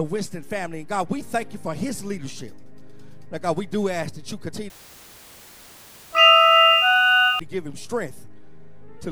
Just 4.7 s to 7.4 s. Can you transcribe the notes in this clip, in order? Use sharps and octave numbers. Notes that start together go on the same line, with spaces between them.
E5 D#6 D#7 F7
F#5